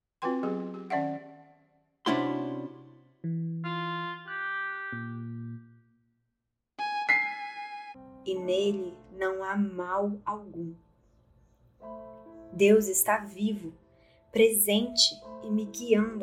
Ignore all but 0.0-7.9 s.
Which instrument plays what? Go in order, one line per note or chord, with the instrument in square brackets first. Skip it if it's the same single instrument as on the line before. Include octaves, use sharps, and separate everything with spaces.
[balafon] C4 F4 F#4 B4 G5 C6
F#3 B3 G4 G#4
G4
D#3 C#4 D5 E5 F#5
[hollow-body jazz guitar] C3 C#4 D4 E4 F#4 C6
[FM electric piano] E3
[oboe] F4
[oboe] G4 [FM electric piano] F#6
[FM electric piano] A#2
[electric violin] G#5
[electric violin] G#5 [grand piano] B6 C7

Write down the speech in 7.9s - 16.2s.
e nele não há mal algum. Deus está vivo, presente e me guiando